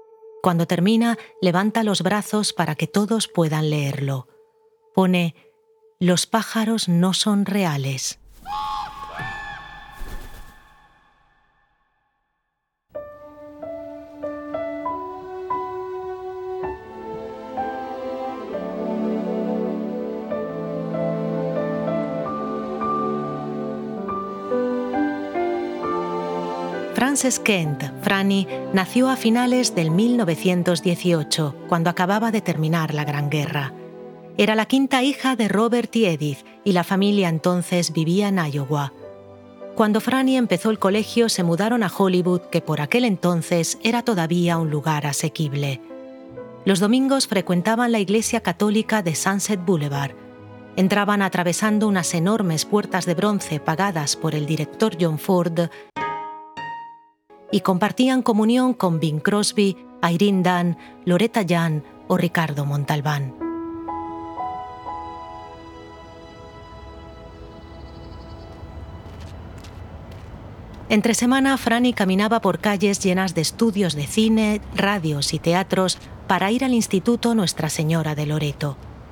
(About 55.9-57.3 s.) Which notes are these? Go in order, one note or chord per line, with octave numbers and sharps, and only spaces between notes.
D#4 G#4
A#5